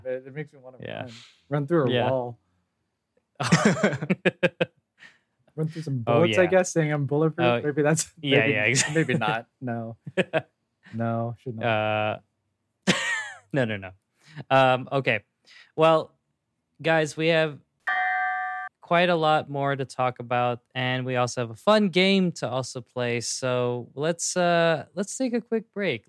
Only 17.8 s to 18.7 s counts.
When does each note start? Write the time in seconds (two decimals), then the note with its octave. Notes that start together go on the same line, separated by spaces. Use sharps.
17.87 F#5 D6 G6 A6 A#6